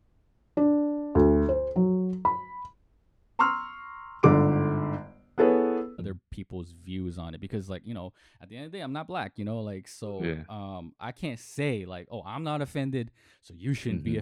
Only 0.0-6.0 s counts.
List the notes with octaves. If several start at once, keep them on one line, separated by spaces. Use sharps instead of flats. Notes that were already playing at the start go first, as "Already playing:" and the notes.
D4
D2
C5
F#3
B5
A#5 C6 C#6 E6 F6
G1 G#2 D3 D6 D7
B3 E4 G#4 A4 B4 C#5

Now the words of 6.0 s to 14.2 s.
other people's views on it because like you know at the end of the day I'm not black, you know, like so Yeah. um I can't say like oh I'm not offended, so you shouldn't be Mhm.